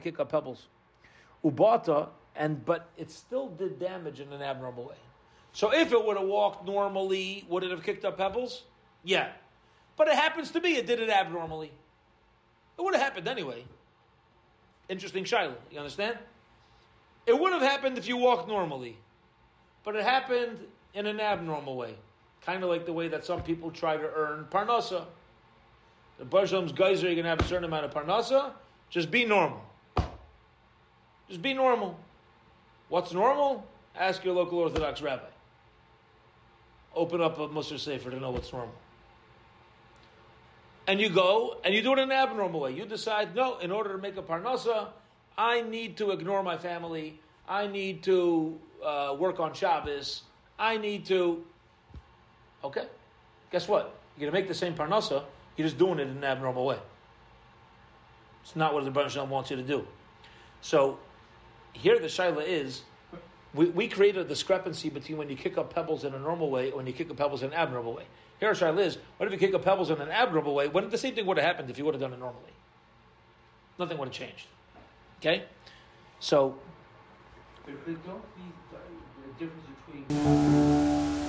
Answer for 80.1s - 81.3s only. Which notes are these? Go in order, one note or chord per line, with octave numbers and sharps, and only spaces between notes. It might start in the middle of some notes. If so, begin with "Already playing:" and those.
Already playing: D3
D2
D3